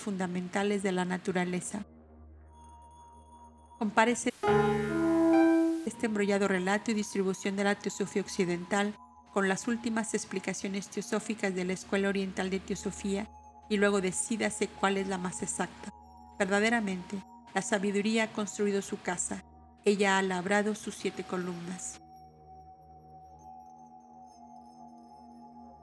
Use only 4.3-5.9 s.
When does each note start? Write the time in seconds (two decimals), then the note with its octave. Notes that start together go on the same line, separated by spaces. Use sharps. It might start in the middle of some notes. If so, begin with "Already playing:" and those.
4.43 D2 G#4
4.90 E4
5.33 G5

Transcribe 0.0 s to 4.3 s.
fundamentales de la naturaleza. Compárese